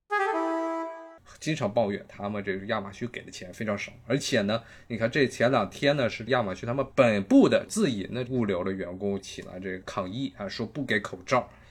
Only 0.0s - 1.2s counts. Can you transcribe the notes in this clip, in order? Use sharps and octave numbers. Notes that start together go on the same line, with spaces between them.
G#4
G4
A4
E4